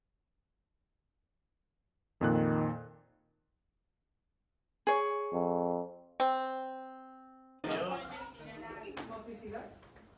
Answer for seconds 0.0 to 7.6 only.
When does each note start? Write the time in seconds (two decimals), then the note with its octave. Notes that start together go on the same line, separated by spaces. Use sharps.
2.21 F2 A#2 D#3 F#6
4.87 G#4 C#5
5.33 F2
6.20 C4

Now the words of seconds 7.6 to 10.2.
Motricidad.